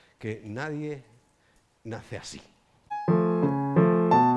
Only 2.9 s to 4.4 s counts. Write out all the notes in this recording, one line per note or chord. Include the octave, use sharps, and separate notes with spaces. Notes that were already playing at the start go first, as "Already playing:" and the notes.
Already playing: G#5
F3 A3
C#3
F3 A3
B2 A5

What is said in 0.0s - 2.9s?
que nadie nace así,